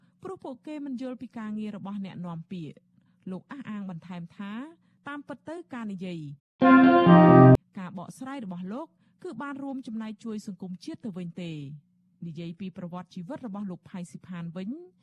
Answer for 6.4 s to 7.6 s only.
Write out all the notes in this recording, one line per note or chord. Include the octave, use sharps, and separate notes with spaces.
C4 F4
F4
F3 D#4 G4
C3